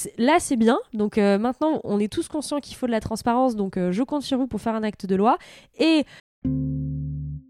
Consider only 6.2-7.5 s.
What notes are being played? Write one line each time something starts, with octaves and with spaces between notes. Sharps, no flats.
D2 D3 C4